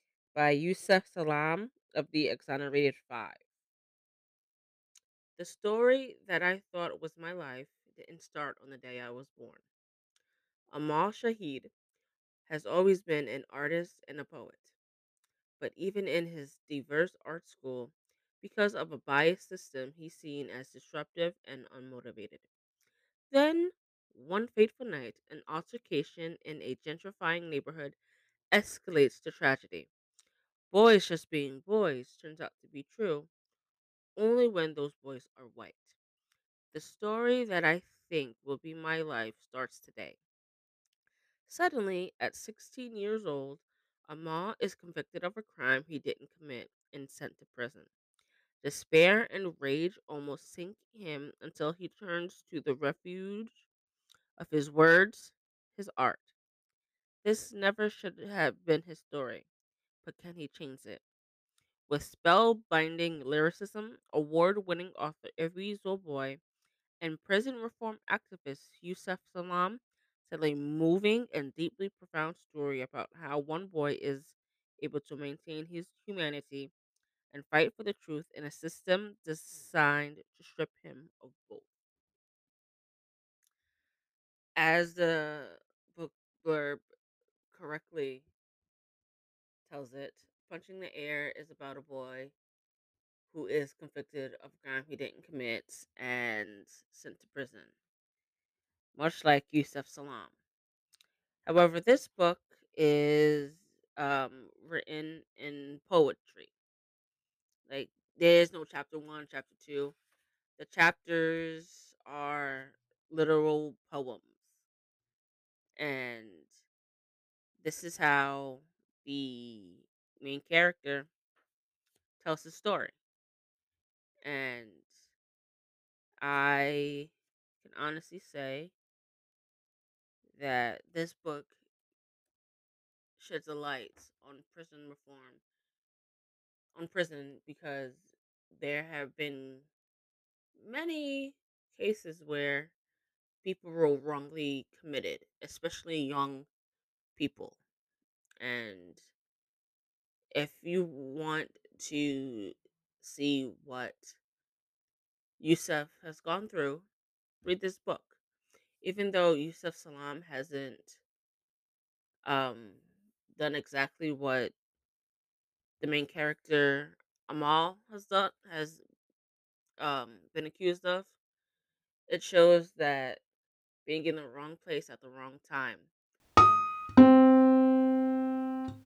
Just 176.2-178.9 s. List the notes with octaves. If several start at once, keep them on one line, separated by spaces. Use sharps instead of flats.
D#6
C4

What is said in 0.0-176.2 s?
by Yusef Salaam of the Exonerated Five. The story that I thought was my life didn't start on the day I was born. Amal Shahid has always been an artist and a poet, but even in his diverse art school, because of a biased system, he's seen as disruptive and unmotivated. Then, one fateful night, an altercation in a gentrifying neighborhood escalates to tragedy. Boys just being boys turns out to be true only when those boys are white. The story that I think will be my life starts today. Suddenly, at 16 years old, Amal is convicted of a crime he didn't commit and sent to prison. Despair and rage almost sink him until he turns to the refuge of his words, his art. This never should have been his story, but can he change it? With spellbinding lyricism, award winning author Ibi Zoboi and prison reform activist Yusef Salaam tell a moving and deeply profound story about how one boy is able to maintain his humanity and fight for the truth in a system designed to strip him of both. As the book blurb correctly tells it, Punching the Air is about a boy who is convicted of a crime he didn't commit and sent to prison, much like Yusef Salaam. However, this book is um, written in poetry. Like, there's no chapter one, chapter two. The chapters are literal poems. And this is how the main character tells the story. And I can honestly say that this book sheds a light on prison reform, on prison, because there have been many cases where people were wrongly committed, especially young people. And if you want to see what Yusef has gone through, read this book. Even though Yusef Salaam hasn't um, done exactly what the main character Amal has done has um, been accused of, it shows that being in the wrong place at the wrong time